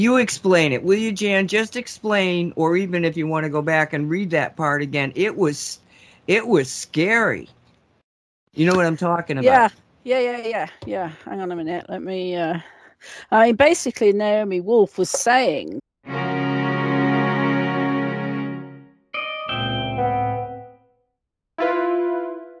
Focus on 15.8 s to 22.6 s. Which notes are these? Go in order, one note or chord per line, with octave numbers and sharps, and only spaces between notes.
C#3 F3 G#3 C#4 F#4 A#4
D5 D#5
C#2 A#2 C4 E5 G5
A2 B3
E4 F4 B4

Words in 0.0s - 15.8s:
You explain it, will you, Jan? Just explain, or even if you want to go back and read that part again. It was, it was scary. You know what I'm talking about? Yeah, yeah, yeah, yeah, yeah. Hang on a minute. Let me. Uh, I mean, basically, Naomi Wolf was saying